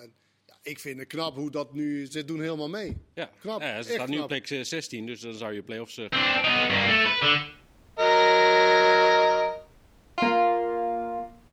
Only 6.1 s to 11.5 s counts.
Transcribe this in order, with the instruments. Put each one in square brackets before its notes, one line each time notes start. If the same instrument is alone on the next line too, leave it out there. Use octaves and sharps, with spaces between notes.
[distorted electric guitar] C4 D4
B3 D#4
G2 A#3
A3
B4
D3
[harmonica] F#3 A#4 D#5
[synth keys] A#3 F4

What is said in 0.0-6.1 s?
En ja, ik vind het knap hoe dat nu... Ze doen helemaal mee. Ja, Knap, Ja, ze staan nu plek eh, 16, dus dan zou je play-offs eh,